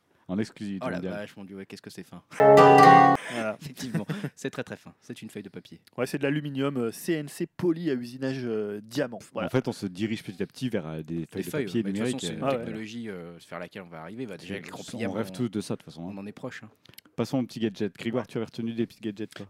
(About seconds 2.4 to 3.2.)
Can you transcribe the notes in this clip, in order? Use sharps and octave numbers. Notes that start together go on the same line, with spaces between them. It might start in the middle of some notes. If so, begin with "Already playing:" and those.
Already playing: C#3 G#3 A4
B3 G4
F3 F#4 G4